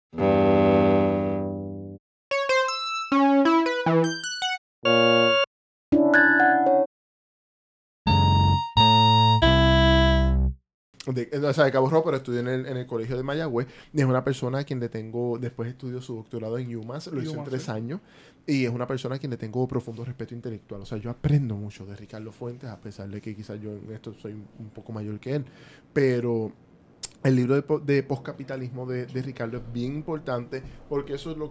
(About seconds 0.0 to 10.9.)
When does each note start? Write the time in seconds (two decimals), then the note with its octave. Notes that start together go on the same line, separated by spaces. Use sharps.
0.16 E2 G2
2.31 C#5
2.49 C5
2.68 E6
3.12 C#4
3.45 E4
3.66 B4
3.86 E3
4.04 G6
4.24 F#6
4.42 F#5
4.85 A#2 C#5 F6
5.92 C#4 D4 E4
6.14 F#6 G#6 A6
6.40 F#5
6.66 C#5
8.07 F#2 C#3 G#3 A#5
8.77 A2 A3 A#5
9.42 C2 G3 E4